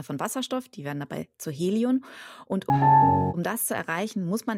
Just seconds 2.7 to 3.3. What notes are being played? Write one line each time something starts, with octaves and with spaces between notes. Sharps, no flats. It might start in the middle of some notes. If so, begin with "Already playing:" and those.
Already playing: C#3 G#5
A5
F#2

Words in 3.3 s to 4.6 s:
um das zu erreichen, muss man